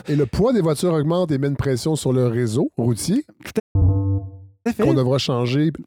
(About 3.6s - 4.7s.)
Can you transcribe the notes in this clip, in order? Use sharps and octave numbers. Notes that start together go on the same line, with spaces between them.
G2
F#2
G2